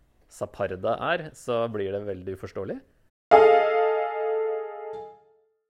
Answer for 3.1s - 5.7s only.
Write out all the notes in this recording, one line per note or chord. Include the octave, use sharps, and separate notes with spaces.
G#4 A4 D#5 F5